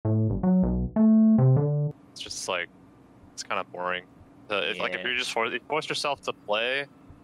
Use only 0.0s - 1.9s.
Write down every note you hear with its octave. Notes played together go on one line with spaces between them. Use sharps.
A2
G1
F#3
B1
A3
C3
D3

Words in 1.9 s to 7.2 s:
It's just like, it's kind of boring. Uh, if, Like, if Yeah. you just force, force yourself to play,